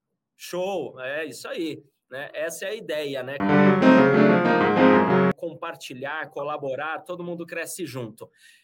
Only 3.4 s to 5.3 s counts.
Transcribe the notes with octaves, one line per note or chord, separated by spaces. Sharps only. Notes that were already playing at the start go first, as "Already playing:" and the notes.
Already playing: G2
D3 G3
F#3
A3 C4 D#4
C#3
F#3 A3 D4
F3
A#3 D#4
G#2
F3 G#3 C4 D#4
F#2
C#3 F#3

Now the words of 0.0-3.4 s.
Show, é isso aí. Né? Essa é a ideia, né?